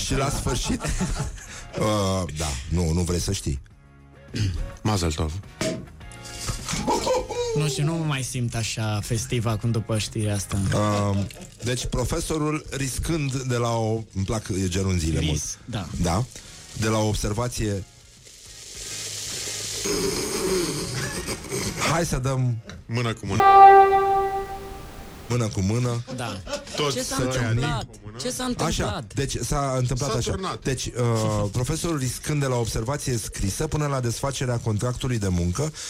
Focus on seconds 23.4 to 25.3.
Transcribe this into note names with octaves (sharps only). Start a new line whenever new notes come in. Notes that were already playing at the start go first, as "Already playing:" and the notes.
Already playing: G4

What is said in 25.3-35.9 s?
mână cu mână Da. Toți Ce s-a să întâmplat? Ce s-a întâmplat? Așa, deci s-a întâmplat S-a așa. turnat. Deci, uh, profesorul riscând de la observație scrisă până la desfacerea contractului de muncă